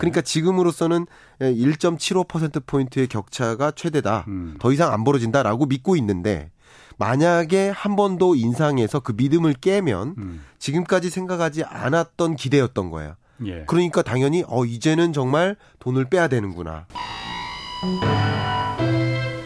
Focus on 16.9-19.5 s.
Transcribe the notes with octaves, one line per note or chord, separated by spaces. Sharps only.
A#5 B5
F#3
F1 G#2 D3
B2 E4 C5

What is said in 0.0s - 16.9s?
그러니까 지금으로서는 1.75% 포인트의 격차가 최대다. 음. 더 이상 안 벌어진다라고 믿고 있는데 만약에 한 번 더 인상해서 그 믿음을 깨면 음. 지금까지 생각하지 않았던 기대였던 거예요. 예. 그러니까 당연히 어 이제는 정말 돈을 빼야 되는구나.